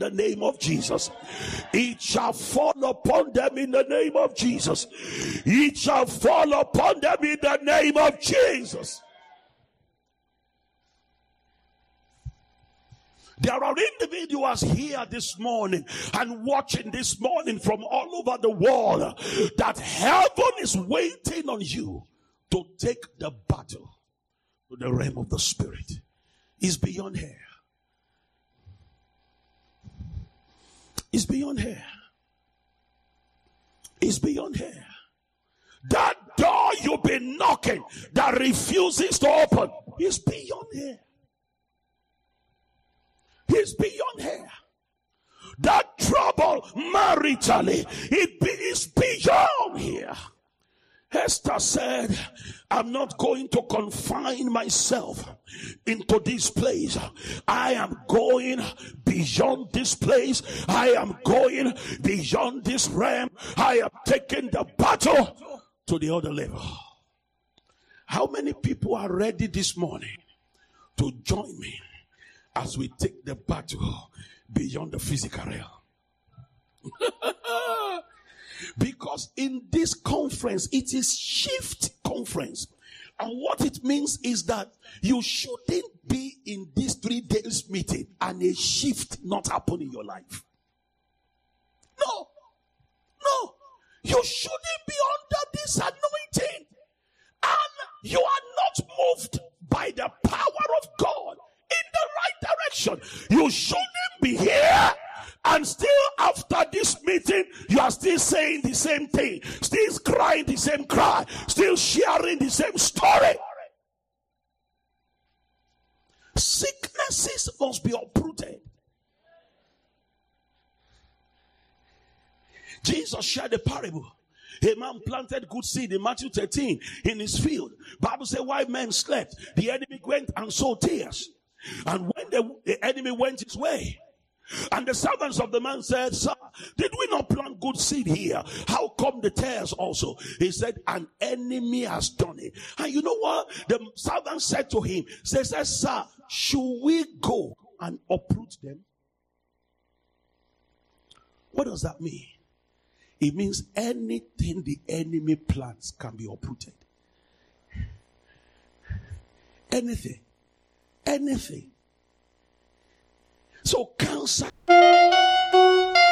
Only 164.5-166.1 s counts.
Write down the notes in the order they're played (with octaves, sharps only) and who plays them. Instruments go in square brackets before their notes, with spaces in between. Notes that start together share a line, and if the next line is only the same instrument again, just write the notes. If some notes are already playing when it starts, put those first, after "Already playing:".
[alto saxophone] F4 [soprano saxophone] F5
[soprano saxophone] D#5
F5
F#5
[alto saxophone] F#4 [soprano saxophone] F#5
[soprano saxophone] F5